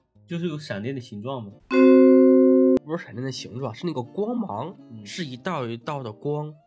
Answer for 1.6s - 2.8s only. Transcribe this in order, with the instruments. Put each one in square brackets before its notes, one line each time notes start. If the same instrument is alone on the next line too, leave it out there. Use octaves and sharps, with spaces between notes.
[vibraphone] C4 F#4 C5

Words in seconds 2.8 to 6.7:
不是闪电的形状，是那个光芒，是一道一道的光。